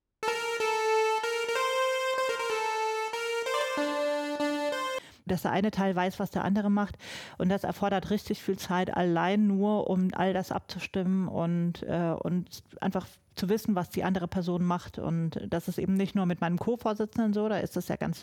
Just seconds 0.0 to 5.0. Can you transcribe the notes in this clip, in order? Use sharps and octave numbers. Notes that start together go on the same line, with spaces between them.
A4
A#4
A4
A#4
A#4
C5
C5
A#4
A#4
A4
A#4
C5
D5
C5
D4
D4
C5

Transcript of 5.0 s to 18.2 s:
dass der eine Teil weiß, was der andere macht. Und das erfordert richtig viel Zeit allein nur, um all das abzustimmen und, äh, und einfach zu wissen, was die andere Person macht. Und das ist eben nicht nur mit meinem Co-Vorsitzenden so, da ist das ja ganz